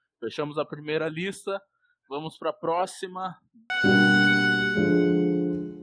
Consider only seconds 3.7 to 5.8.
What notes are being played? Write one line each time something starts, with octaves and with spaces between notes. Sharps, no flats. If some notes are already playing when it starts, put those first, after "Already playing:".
Already playing: F#5
B2 G3 A#3 D4
D3 F3 G#3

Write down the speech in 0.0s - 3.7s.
Fechamos a primeira lista. Vamos para a próxima.